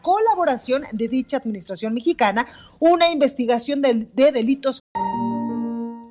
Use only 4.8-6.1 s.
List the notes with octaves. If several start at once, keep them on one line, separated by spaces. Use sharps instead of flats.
G3 A#5
A#2
D4
A#3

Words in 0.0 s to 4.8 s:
colaboración de dicha administración mexicana una investigación de, delitos